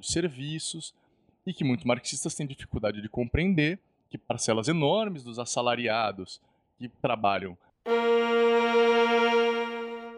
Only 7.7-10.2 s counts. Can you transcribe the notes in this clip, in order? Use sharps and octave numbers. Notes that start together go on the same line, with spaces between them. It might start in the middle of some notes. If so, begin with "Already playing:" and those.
A#3 A#4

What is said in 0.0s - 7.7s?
de serviços, e que muitos marxistas têm dificuldade de compreender que parcelas enormes dos assalariados que trabalham